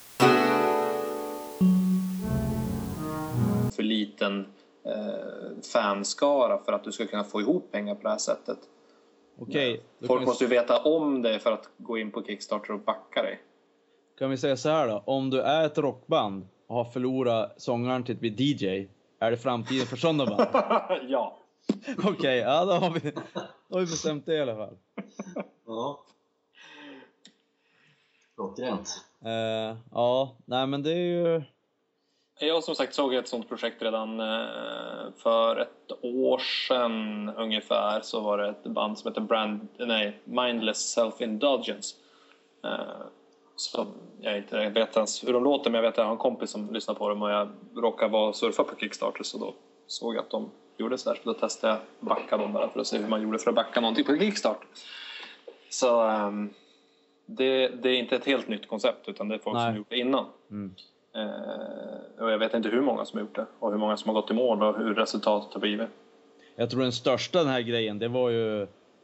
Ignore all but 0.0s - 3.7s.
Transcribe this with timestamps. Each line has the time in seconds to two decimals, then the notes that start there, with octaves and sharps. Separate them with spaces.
0.20 A3 B3 D4 F#4 G#4
1.61 F#3
2.21 F1 C#2 A3
2.61 F#2
2.97 D#3
3.33 F#2 B2 G#3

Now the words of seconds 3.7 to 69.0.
för liten eh, fanskara för att du ska kunna få ihop pengar på det här sättet. Okej, då Folk kan, måste vi, ju veta om det för att gå in på Kickstarter och backa dig. kan vi säga så här då, om du är ett rockband och har förlorat sångaren till att bli DJ, är det framtiden för sådana band? ja. Okej, ja då har, vi, då har vi bestämt det i alla fall. Ja. Klockrent. Eh, ja, nej men det är ju... Jag som sagt såg ett sånt projekt redan eh, för ett år sedan ungefär så var det ett band som heter Brand, nej, Mindless Self-Indulgence. Eh, så jag, inte, jag vet inte ens hur de låter men jag vet att jag har en kompis som lyssnar på dem och jag råkar vara och surfa på Kickstarter så då såg jag att de gjorde så här så då testade jag backa dem bara för att se hur man gjorde för att backa någonting på Kickstarter. Så ehm, det, det är inte ett helt nytt koncept utan det är folk Nej. som gjort det innan. Mm. Eh, och jag vet inte hur många som har gjort det och hur många som har gått i mål och hur resultatet har blivit. Jag tror den största den här grejen, det var ju